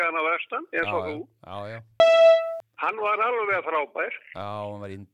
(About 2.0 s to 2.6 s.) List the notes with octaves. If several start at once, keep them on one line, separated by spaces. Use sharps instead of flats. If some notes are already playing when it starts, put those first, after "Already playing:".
Already playing: E5